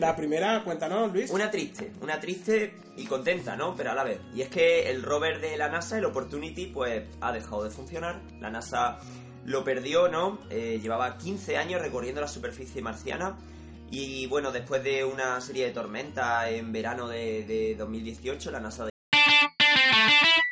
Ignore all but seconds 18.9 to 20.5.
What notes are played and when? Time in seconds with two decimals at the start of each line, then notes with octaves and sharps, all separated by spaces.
19.13 D4
19.29 D4
19.61 D4
19.76 C4
19.93 A3
20.08 D4
20.24 E4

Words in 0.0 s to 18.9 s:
La primera, cuéntanos, Luis. Una triste, una triste y contenta, ¿no? Pero a la vez. Y es que el rover de la NASA, el Opportunity, pues ha dejado de funcionar. La NASA lo perdió, ¿no? Eh, llevaba 15 años recorriendo la superficie marciana. Y bueno, después de una serie de tormentas en verano de, de 2018, la NASA